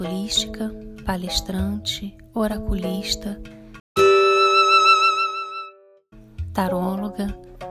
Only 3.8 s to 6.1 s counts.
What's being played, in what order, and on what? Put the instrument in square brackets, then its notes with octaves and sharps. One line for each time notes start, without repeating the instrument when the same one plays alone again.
[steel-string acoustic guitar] G4 B4 D5 [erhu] E6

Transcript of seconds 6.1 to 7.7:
taróloga,